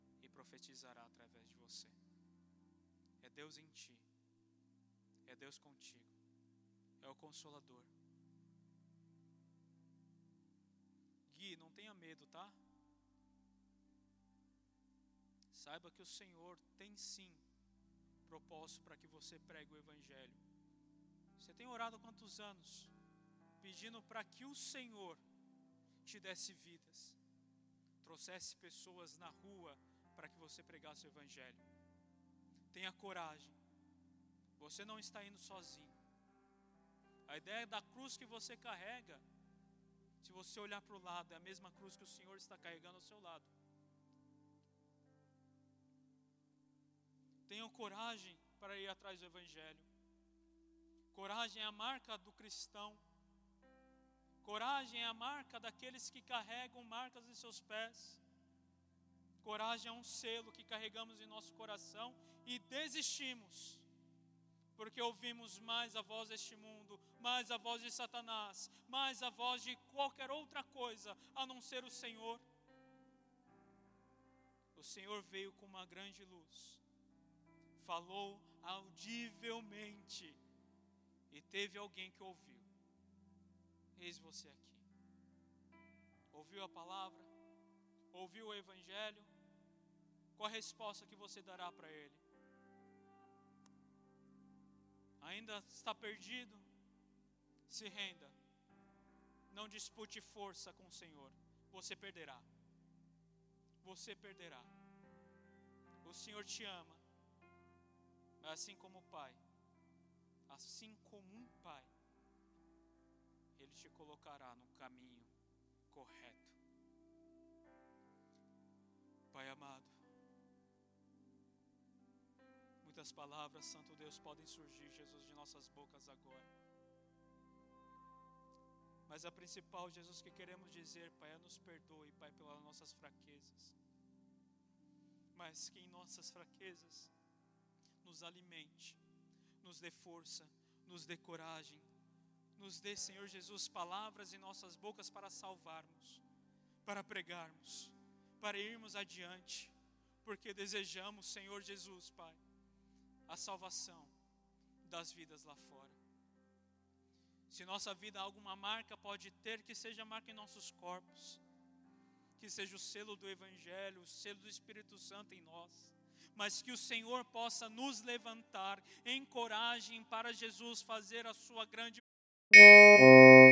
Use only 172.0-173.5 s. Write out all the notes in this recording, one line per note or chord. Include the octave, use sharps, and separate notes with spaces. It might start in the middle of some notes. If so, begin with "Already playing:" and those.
G#3 A#6 C#7 D#7
C3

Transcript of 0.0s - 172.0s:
e profetizará através de você. É Deus em ti, é Deus contigo, é o Consolador. Gui, não tenha medo, tá? Saiba que o Senhor tem sim propósito para que você pregue o Evangelho. Você tem orado há quantos anos? pedindo para que o Senhor te desse vidas, trouxesse pessoas na rua para que você pregasse o Evangelho. Tenha coragem, você não está indo sozinho. A ideia da cruz que você carrega, se você olhar para o lado, é a mesma cruz que o Senhor está carregando ao seu lado. Tenham coragem para ir atrás do Evangelho. Coragem é a marca do cristão. Coragem é a marca daqueles que carregam marcas em seus pés. Coragem é um selo que carregamos em nosso coração e desistimos, porque ouvimos mais a voz deste mundo, mais a voz de Satanás, mais a voz de qualquer outra coisa a não ser o Senhor. O Senhor veio com uma grande luz, falou audivelmente, e teve alguém que ouviu. Eis você aqui. Ouviu a palavra? Ouviu o Evangelho? Qual a resposta que você dará para ele? Ainda está perdido? Se renda. Não dispute força com o Senhor. Você perderá. Você perderá. O Senhor te ama. Assim como o Pai. Assim como um Pai ele te colocará no caminho correto. Pai amado, muitas palavras, Santo Deus, podem surgir, Jesus, de nossas bocas agora. Mas a principal, Jesus, que queremos dizer, Pai, é nos perdoe, Pai, pelas nossas fraquezas. Mas que em nossas fraquezas nos alimente, nos dê força, nos dê coragem, nos dê, Senhor Jesus, palavras em nossas bocas para salvarmos, para pregarmos, para irmos adiante, porque desejamos, Senhor Jesus, Pai, a salvação das vidas lá fora. Se nossa vida alguma marca pode ter, que seja marca em nossos corpos, que seja o selo do Evangelho, o selo do Espírito Santo em nós, mas que o Senhor possa nos levantar em coragem para Jesus fazer a Sua grande